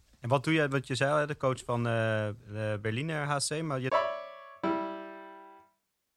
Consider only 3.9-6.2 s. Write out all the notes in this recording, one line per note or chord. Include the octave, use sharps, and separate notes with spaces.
C#5 D5 E5 B5
G3 E4